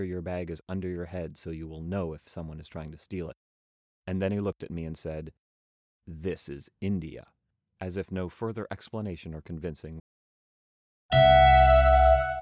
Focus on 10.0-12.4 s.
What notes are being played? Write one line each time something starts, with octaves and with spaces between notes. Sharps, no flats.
C2 C3 E5 F#5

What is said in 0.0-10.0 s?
your bag is under your head so you will know if someone is trying to steal it. And then he looked at me and said, this is India, as if no further explanation or convincing